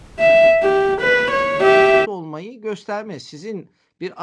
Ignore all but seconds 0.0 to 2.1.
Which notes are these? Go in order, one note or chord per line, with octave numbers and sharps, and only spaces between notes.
E5
G4
B4
C#5
G4 E5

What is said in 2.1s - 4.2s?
olmayı gösterme. Sizin bir